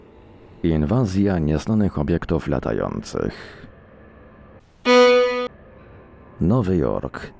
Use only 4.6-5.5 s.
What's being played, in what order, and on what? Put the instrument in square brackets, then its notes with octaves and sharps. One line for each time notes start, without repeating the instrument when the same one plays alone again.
[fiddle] B3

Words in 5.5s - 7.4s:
Nowy Jork.